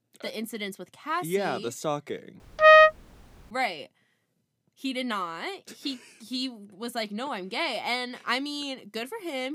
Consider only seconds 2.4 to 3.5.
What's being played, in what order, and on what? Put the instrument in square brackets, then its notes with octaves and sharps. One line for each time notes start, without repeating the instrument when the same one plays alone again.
[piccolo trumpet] D#5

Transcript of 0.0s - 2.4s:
the uh, incidents with Cassie. Yeah, the stalking.